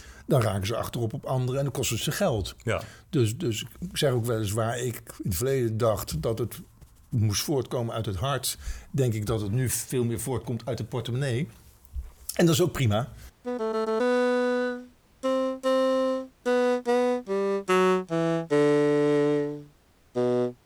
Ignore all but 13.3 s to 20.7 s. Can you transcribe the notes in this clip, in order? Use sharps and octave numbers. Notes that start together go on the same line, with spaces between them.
B3
A3
A3
A3
B3
C4
C4
B3
B3
G3
F#3
E3
D3
B2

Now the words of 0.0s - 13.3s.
dan raken ze achterop op anderen en dan kost het ze geld. Ja. Dus, dus ik zeg ook wel eens waar ik in het verleden dacht dat het moest voortkomen uit het hart, denk ik dat het nu veel meer voortkomt uit de portemonnee. En dat is ook prima,